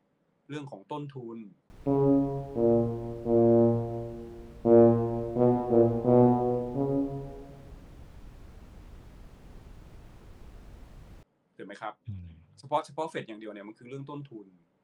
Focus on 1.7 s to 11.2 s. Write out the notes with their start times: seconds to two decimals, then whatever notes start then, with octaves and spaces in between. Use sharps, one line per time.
1.86 C#3
2.56 A#2
3.26 A#2
4.65 A#2
5.36 B2
5.70 A#2
6.05 B2
6.75 C#3